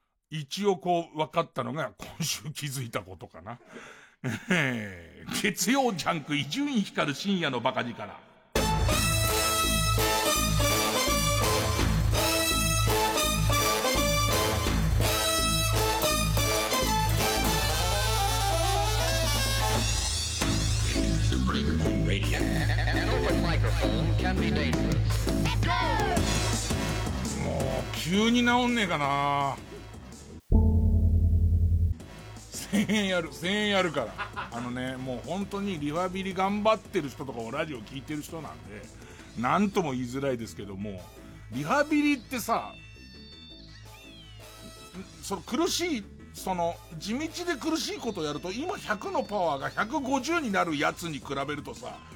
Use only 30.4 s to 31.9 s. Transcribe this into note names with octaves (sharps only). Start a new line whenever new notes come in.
F#1 E2 A3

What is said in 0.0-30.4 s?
一応こう分かったのが今週気づいたことかな。月曜ジャンク伊集院光深夜のバカ力。もう、急に治んねえかな。